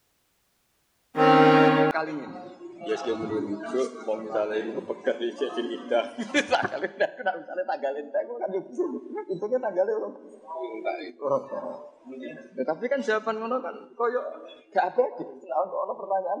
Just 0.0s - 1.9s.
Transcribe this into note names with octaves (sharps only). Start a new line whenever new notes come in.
D#3 C4 C#4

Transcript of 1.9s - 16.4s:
akalin ini. Ya sih mending itu. Mau misalnya ini kepegat di jadi indah. Tanggalin dah. Kenapa misalnya tanggalin dah. Aku kan bisa. Untungnya tanggalin orang. Ya, tapi kan jawaban mana kan koyo gak ada gitu. Nah, ono pertanyaan